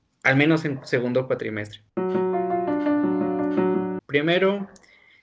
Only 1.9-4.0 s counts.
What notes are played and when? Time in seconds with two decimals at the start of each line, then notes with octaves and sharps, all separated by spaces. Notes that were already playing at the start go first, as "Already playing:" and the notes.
1.97 F#3
2.14 F#3
2.33 F4
2.50 F4
2.67 D4
2.86 D4
3.03 F#3
3.21 F#3
3.39 D4
3.57 F#3
3.75 F#3